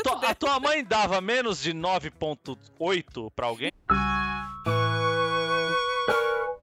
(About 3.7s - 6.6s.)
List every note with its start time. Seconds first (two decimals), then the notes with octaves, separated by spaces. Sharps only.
3.90 C2 C#3 G3 F#4 G#5 C#6 E6
4.66 A2 E3 B4 B5 C#6
6.08 A#4 B4 D5 G#5 F6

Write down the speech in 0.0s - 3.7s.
tua- a tua mãe dava menos de 9.8 pra alguém?